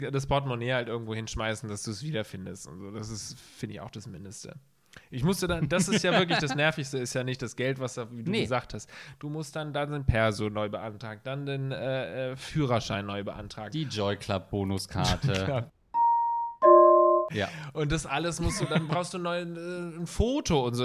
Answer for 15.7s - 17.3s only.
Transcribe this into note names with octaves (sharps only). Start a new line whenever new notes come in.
A#5
F4 D5 D#5 C6